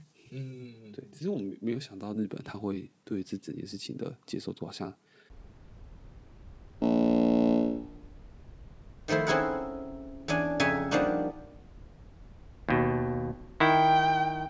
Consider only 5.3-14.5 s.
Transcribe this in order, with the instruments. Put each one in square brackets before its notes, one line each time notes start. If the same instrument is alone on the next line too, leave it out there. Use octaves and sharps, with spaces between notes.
[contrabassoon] A#1
[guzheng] D#3 F3 A3 E4 C5
C4 C#4 E4 G#4 A#4 F#5
E2 C#4 D4 G#5
F2 C#3 C#4 E5 G#5 A#5
F3 G3 A#3 D4 D#4 F#4
[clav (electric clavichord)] D#2 B2
[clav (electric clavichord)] D#3 E4 [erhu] G5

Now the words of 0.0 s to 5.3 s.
嗯，对，只是我们没有想到日本他会对这整件事情的接受度好像